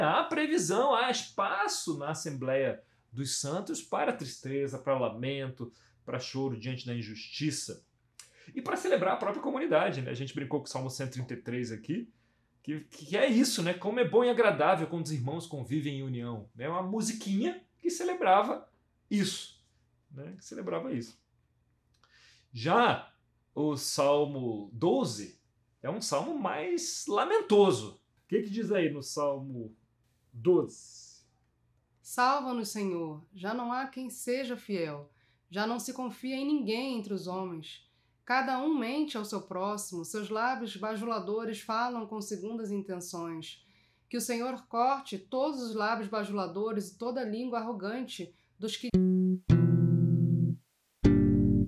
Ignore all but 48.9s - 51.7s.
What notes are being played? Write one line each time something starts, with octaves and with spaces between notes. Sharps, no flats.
F#3
B2 E3 F3
G1 A#2 G3 D4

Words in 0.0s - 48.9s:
há previsão, há espaço na Assembleia dos Santos para tristeza, para lamento, para choro diante da injustiça. E para celebrar a própria comunidade. Né? A gente brincou com o Salmo 133 aqui, que, que é isso, né? como é bom e agradável quando os irmãos convivem em união. É uma musiquinha que celebrava isso. Né? Que celebrava isso. Já o Salmo 12 é um salmo mais lamentoso. O que, que diz aí no Salmo 12? Salva-nos, Senhor. Já não há quem seja fiel. Já não se confia em ninguém entre os homens. Cada um mente ao seu próximo, seus lábios bajuladores falam com segundas intenções. Que o Senhor corte todos os lábios bajuladores e toda a língua arrogante dos que